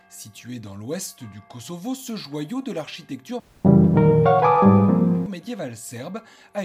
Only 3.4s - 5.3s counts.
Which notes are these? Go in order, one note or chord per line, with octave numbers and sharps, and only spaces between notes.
F#2 C#3 E3 G3
F2 A#2 D#3 A#4
C#5 F5 F#5 C#6
B4 G#5 A5 D6 D#6
G#2 G3
F3 A#3 C4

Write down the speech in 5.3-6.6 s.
médiévale serbe a